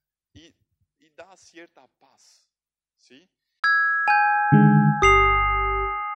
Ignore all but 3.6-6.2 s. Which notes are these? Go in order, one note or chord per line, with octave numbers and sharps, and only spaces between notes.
E6 G#6
G#5 G6
D3 D#3 G#3
G1 G4 D#6 C7 F7